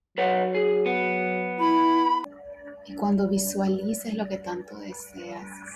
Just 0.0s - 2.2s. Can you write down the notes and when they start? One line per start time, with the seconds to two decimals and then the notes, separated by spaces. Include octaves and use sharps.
0.18 F#3 B4 C#5 F#5
0.55 G#4
0.86 B3
1.59 E4 B5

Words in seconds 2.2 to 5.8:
y cuando visualices lo que tanto deseas,